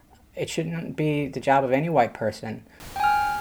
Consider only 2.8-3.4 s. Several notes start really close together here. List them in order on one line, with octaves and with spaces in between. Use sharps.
G5 G#5 F6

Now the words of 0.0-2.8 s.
it shouldn't be the job of any white person